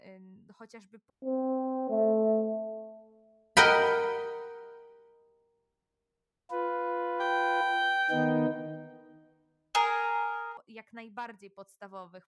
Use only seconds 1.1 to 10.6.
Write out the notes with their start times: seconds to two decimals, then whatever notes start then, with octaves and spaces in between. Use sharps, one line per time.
1.25 C4
1.90 A3
3.57 A#4 D#5 F#5 G5 B5
6.51 F4 B4
7.20 G5
8.11 D#3 B3 D#4
9.75 G#4 A#4